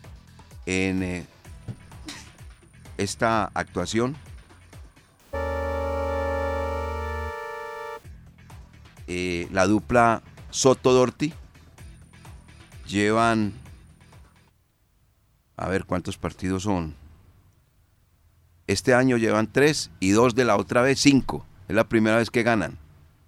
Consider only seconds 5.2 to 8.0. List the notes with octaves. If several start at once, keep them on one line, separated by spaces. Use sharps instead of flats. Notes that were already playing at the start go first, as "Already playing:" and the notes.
D#2 C#4 A4 A#4 D5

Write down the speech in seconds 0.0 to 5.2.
en eh, esta actuación,